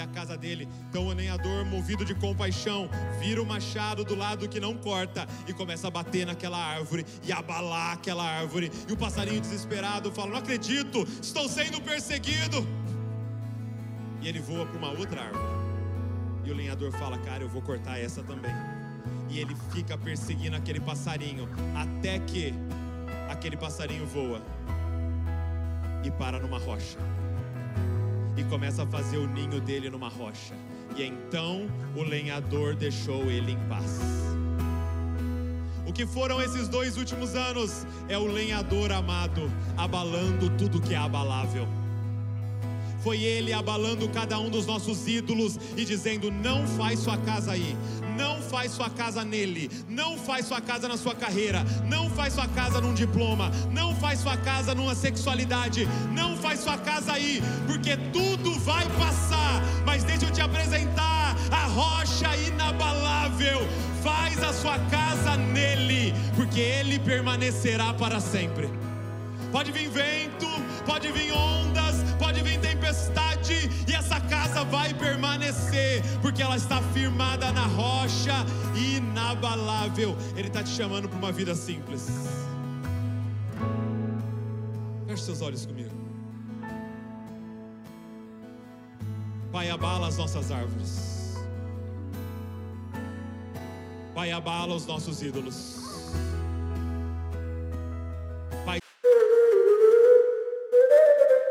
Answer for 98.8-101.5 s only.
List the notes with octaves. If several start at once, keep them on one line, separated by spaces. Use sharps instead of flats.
B4
A#4
A4
A#4
G4
G#4
A4
A#4
B4
B4
C5
D5
D#5
D5
C#5
C5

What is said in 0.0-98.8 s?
a casa dele. Então o lenhador, movido de compaixão, vira o machado do lado que não corta e começa a bater naquela árvore e abalar aquela árvore. E o passarinho desesperado fala: Não acredito, estou sendo perseguido. E ele voa para uma outra árvore. E o lenhador fala: Cara, eu vou cortar essa também. E ele fica perseguindo aquele passarinho até que aquele passarinho voa e para numa rocha e começa a fazer o ninho dele numa rocha. E então o lenhador deixou ele em paz. O que foram esses dois últimos anos? É o lenhador amado abalando tudo que é abalável. Foi ele abalando cada um dos nossos ídolos e dizendo: Não faz sua casa aí, não faz sua casa nele, não faz sua casa na sua carreira, não faz sua casa num diploma, não faz sua casa numa sexualidade, não faz sua casa aí, porque tudo vai passar. Mas deixa eu te apresentar a rocha inabalável. Faz a sua casa nele, porque ele permanecerá para sempre. Pode vir vento, pode vir ondas, pode vir tempestade, e essa casa vai permanecer, porque ela está firmada na rocha inabalável. Ele está te chamando para uma vida simples. Feche seus olhos comigo. Pai, abala as nossas árvores. Pai, abala os nossos ídolos. Pai,